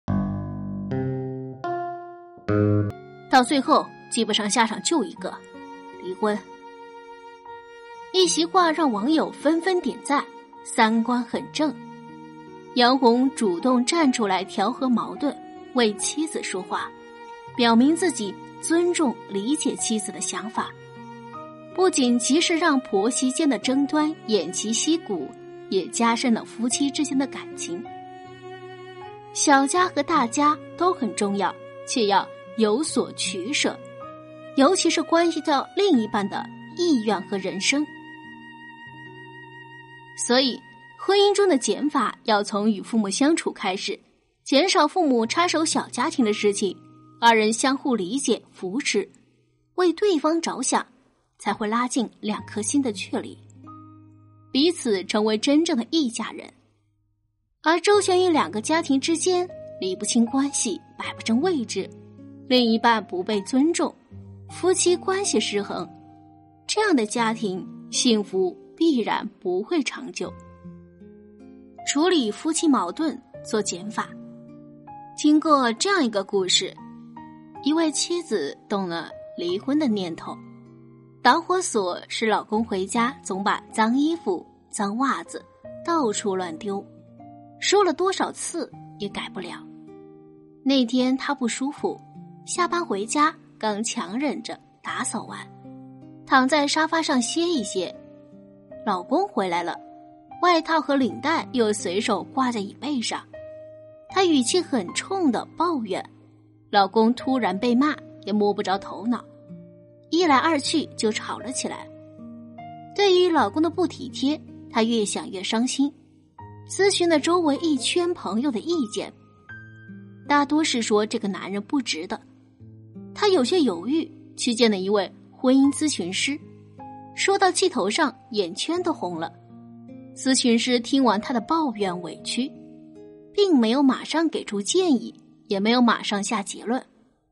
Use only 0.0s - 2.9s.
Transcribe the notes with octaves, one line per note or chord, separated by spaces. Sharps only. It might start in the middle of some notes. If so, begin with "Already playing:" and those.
G1
C3
F4
G#2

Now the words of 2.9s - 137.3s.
到最后基本上下场就一个离婚。”一席话让网友纷纷点赞，三观很正。杨红主动站出来调和矛盾，为妻子说话，表明自己。尊重、理解妻子的想法，不仅及时让婆媳间的争端偃旗息鼓，也加深了夫妻之间的感情。小家和大家都很重要，却要有所取舍，尤其是关系到另一半的意愿和人生。所以，婚姻中的减法要从与父母相处开始，减少父母插手小家庭的事情。二人相互理解、扶持，为对方着想，才会拉近两颗心的距离，彼此成为真正的一家人。而周旋于两个家庭之间，理不清关系，摆不正位置，另一半不被尊重，夫妻关系失衡，这样的家庭幸福必然不会长久。处理夫妻矛盾，做减法。经过这样一个故事。一位妻子动了离婚的念头，导火索是老公回家总把脏衣服、脏袜子到处乱丢，说了多少次也改不了。那天他不舒服，下班回家刚强忍着打扫完，躺在沙发上歇一歇，老公回来了，外套和领带又随手挂在椅背上，他语气很冲的抱怨。老公突然被骂，也摸不着头脑，一来二去就吵了起来。对于老公的不体贴，她越想越伤心，咨询了周围一圈朋友的意见，大多是说这个男人不值得。她有些犹豫，去见了一位婚姻咨询师，说到气头上，眼圈都红了。咨询师听完她的抱怨委屈，并没有马上给出建议。也没有马上下结论，